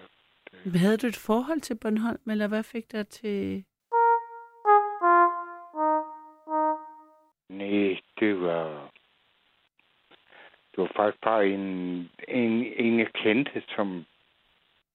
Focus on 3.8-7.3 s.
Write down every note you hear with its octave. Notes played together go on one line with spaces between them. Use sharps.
A#4
G#4
F4
D#4
D#4